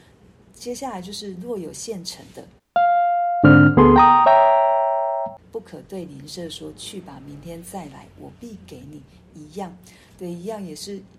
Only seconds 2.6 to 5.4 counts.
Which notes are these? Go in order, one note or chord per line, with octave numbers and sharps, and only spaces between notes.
F5
G#2 D3 C4 D4 F6
D2 B3 G#4 A4 C6
G5 A#5 D#6
C#5 E5 G5 A#5